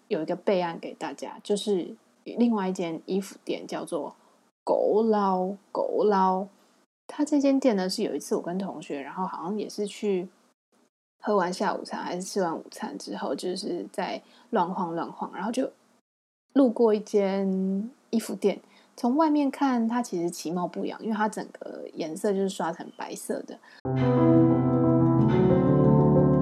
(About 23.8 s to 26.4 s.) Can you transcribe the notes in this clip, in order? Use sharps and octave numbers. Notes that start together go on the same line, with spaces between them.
C3
B3
E4
E3
C3
B3
E4
E3
D2
F#3
C4
D3
D2
F#3
C4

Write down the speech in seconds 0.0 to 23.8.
有一个备案给大家，就是另外一间衣服店叫做狗捞狗捞。他这间店呢，是有一次我跟同学，然后好像也是去喝完下午茶，还是吃完午餐之后，就是在乱晃乱晃，然后就路过一间衣服店。从外面看，它其实其貌不扬，因为它整个颜色就是刷成白色的